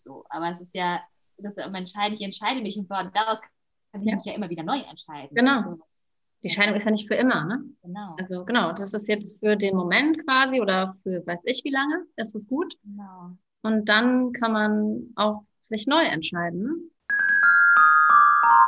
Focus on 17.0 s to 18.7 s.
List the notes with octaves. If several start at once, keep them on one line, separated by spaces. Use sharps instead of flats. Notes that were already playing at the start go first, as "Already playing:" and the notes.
G#6
G6
G#6
F6
D#6
D6
A#5
C6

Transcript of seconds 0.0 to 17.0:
So. Aber es ist ja, das ist entscheiden, ich entscheide mich und von daraus kann ich Ja. mich ja immer wieder neu entscheiden. Genau. So, Die Scheidung ist ja nicht für immer, ne? genau. Also genau, das ist jetzt für den Moment quasi oder für weiß ich wie lange, ist es gut. genau. Und dann kann man auch sich neu entscheiden, ne?